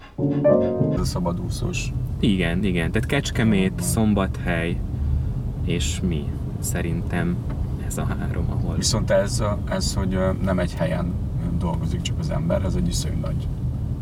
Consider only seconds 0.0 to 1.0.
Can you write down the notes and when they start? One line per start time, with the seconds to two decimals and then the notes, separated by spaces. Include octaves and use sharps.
0.18 F#1 F#2 D3
0.44 D5
0.49 G1 F#2 F#3 A#3 C5 D#5
0.79 C3 D#3 A3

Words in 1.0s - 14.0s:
a szabadúszós. Igen, igen. Tehát Kecskemét, Szombathely és mi szerintem ez a három, ahol... Viszont ez, ez, hogy nem egy helyen dolgozik csak az ember, ez egy iszonyú nagy